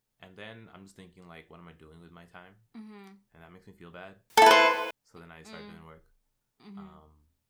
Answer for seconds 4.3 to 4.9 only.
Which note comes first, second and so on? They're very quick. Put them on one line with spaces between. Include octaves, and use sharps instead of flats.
A4 E4 B4 C5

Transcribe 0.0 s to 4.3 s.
And then I'm just thinking like, what am I doing with my time? mm-hmm. And that makes me feel bad.